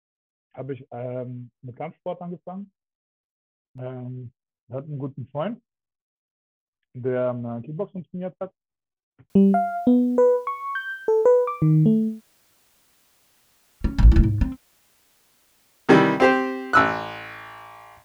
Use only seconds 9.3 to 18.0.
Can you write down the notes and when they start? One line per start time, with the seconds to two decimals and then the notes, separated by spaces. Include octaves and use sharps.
9.35 G3
9.54 F5
9.87 B3
10.18 B4
10.47 C#6
10.75 G6
11.08 A4
11.25 B4
11.47 D6
11.62 D#3
11.86 A3
13.84 C#4
13.98 A1 D3
14.12 D#1 E4
14.23 G#2
14.41 C4
15.89 C3 D#3 E3 G3
16.20 C4 G4 C5
16.73 A1 E6 F#6